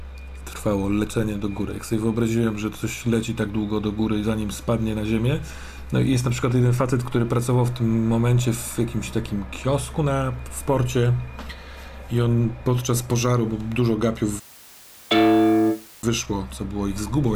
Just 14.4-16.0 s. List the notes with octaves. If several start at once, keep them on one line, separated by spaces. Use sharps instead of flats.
A2 E4 A4 D5 F5